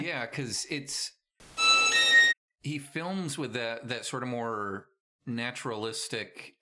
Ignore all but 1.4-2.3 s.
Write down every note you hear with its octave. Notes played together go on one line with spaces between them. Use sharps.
E6
A#6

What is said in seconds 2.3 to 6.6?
he films with that that sort of more naturalistic.